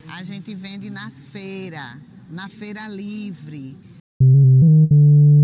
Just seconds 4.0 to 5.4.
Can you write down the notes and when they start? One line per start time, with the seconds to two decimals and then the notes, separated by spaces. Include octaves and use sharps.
4.20 C3
4.34 C#3
4.44 C3
4.62 E3
4.68 D#3
4.91 D3